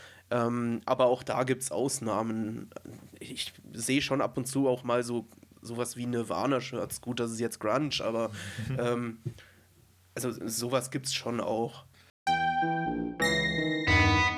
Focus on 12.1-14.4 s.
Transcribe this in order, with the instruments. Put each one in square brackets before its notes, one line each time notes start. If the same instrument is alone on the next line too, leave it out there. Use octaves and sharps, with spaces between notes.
[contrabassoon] E2 [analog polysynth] G5
[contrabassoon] E3
A#1
[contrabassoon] C#2 [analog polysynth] E3 A#6 C7
[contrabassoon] D#3
[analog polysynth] E2 G2 [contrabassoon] D#3 [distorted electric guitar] B3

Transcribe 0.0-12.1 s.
Ähm, aber auch da gibt es Ausnahmen. Ich sehe schon ab und zu auch mal so sowas wie Nirvana-Shirts. Gut, das ist jetzt Grunge, aber ähm, also sowas gibt es schon auch.